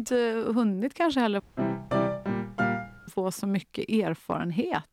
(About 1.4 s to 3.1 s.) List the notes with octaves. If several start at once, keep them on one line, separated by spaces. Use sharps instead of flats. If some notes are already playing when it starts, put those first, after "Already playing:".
C3 E3 G3
C3 E3 G3 D5 D6
A#2 G3
A#2 G3 F5 F6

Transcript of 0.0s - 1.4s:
inte hunnit kanske heller